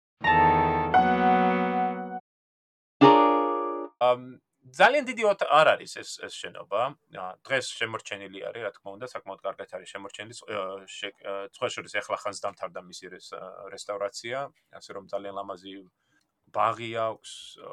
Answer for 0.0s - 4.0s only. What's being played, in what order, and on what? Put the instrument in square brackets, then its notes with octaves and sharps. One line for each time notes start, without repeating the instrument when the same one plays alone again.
[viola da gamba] E2 D#3 A4 [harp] A5 A#5
[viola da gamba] F#3 A#3 B3 [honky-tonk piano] F#5
[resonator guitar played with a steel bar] D4 F4 G#4 A#4 C#5 D5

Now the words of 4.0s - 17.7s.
ძალიან დიდი არ არის ეს ეს შენობა. დღეს შემორჩენილი არის, რა თქმა უნდა, საკმაოდ კარგად არის შემორჩენილი. ცხოველის ახლა ხანს დამთავრდა მისი რესტავრაცია, ასე რომ ძალიან ლამაზი ბაღი აქვს,